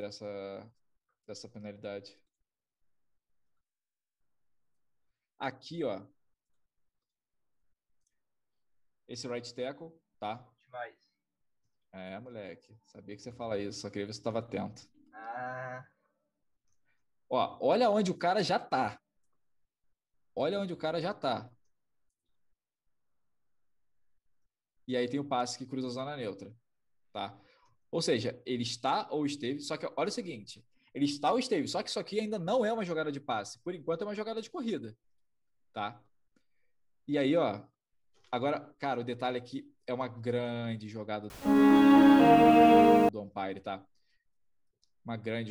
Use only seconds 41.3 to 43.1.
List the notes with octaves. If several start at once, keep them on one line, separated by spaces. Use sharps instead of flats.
G#3 C#4
D#4
D#4
D#3 A#3
D#4
G#3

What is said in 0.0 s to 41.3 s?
dessa, dessa penalidade. Aqui, ó. Esse right tackle, tá? Demais. É, moleque. Sabia que você fala isso, só queria ver se estava atento. Ah, Ó, olha onde o cara já tá. Olha onde o cara já tá. E aí tem o passe que cruza a zona neutra, tá? Ou seja, ele está ou esteve, só que olha o seguinte, ele está ou esteve, só que isso aqui ainda não é uma jogada de passe, por enquanto é uma jogada de corrida, tá? E aí, ó, agora, cara, o detalhe aqui é uma grande jogada